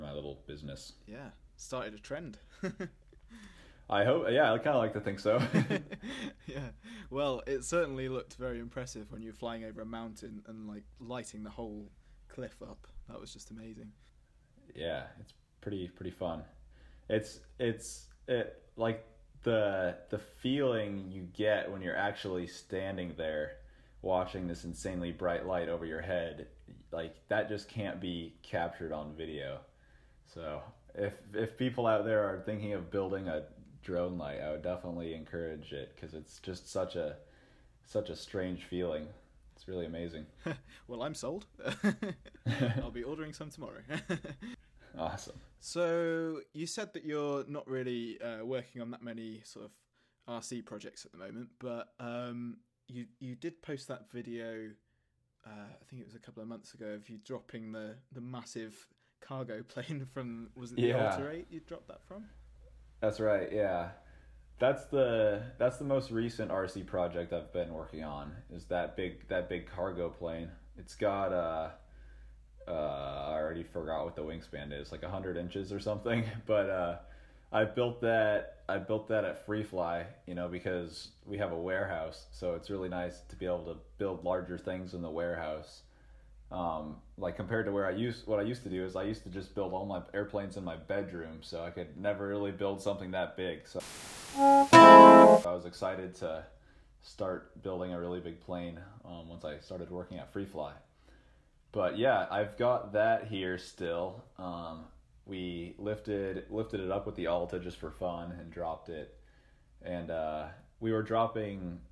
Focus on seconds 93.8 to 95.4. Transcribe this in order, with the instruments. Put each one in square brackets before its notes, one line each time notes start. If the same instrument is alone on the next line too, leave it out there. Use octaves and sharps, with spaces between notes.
[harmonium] C#4
[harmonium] F3 G#3 A3 [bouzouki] C4 E4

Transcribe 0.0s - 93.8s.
my little business. Yeah, started a trend. I hope. Yeah, I kind of like to think so. yeah. Well, it certainly looked very impressive when you're flying over a mountain and like lighting the whole cliff up. That was just amazing. Yeah, it's pretty pretty fun. It's it's it like the the feeling you get when you're actually standing there watching this insanely bright light over your head like that just can't be captured on video. So if if people out there are thinking of building a drone light i would definitely encourage it because it's just such a such a strange feeling. It's really amazing. Well i'm sold. I'll be ordering some tomorrow. Awesome. So you said that you're not really uh, working on that many sort of rc projects at the moment but um, you you did post that video uh, I think it was a couple of months ago of you dropping the the massive cargo plane from was it the Yeah. Alta 8 you dropped that from? That's right. Yeah, that's the that's the most recent RC project I've been working on. Is that big that big cargo plane? It's got uh, uh I already forgot what the wingspan is, like hundred inches or something. But uh, I built that I built that at FreeFly, you know, because we have a warehouse, so it's really nice to be able to build larger things in the warehouse. Um, like compared to where I used what I used to do is I used to just build all my airplanes in my bedroom, so I could never really build something that big. So